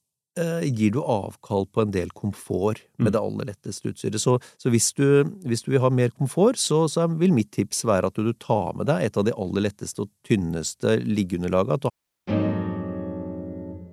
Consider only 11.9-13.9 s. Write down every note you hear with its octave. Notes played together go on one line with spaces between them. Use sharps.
F2 G#2 F#3 A#3 C#4 D#4